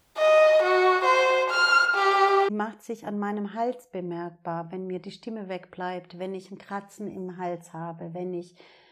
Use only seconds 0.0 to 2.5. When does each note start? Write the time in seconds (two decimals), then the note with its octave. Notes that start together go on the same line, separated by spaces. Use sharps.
0.17 D#5
0.63 F#4
1.05 C5
1.51 F6
1.95 G4